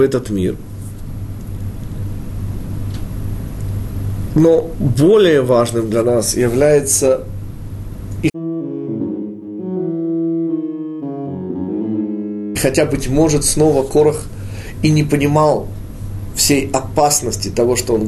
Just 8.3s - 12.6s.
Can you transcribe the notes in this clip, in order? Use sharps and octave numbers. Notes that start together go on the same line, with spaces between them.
E3
C#3
A2
F#2
G#2
G#2
F#3
E3
D#3
C#3
F#2
E2
F#2
G#2
A2
G#2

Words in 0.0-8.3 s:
этот мир. Но более важным для нас является, и